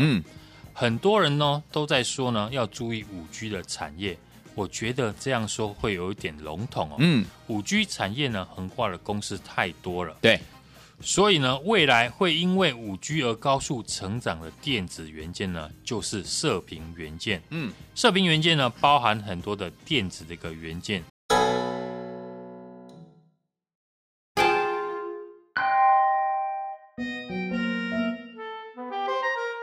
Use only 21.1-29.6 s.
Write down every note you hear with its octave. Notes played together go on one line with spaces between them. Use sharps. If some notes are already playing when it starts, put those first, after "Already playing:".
B1 B2 A4 B4 G#5 D#6
F4 G#4 G5 A5
D#5 G5 C6 F#6
B3 D#5
F#3 G5
A#3 A#4 C5
A#3 B3 E5
A4
B3
G4
C5
A#5
A#4